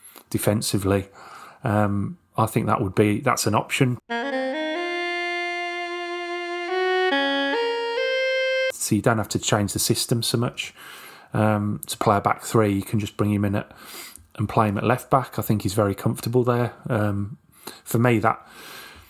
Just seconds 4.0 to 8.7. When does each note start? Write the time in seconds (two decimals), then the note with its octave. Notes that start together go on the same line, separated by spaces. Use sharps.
4.10 A#3
4.23 C#4
4.31 C4
4.53 D#4
4.75 F4
6.69 F#4
7.11 C#4
7.54 A#4
7.97 C5